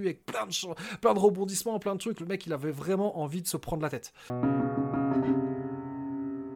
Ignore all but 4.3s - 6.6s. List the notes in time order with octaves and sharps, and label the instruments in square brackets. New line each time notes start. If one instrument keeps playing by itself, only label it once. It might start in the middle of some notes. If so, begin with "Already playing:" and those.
Already playing: [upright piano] B2
C#3
C#3
C#3
C#3
C3
C3
C#3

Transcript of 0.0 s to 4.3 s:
avec plein de plein de rebondissements plein de trucs le mec il avait vraiment envie de se prendre la tête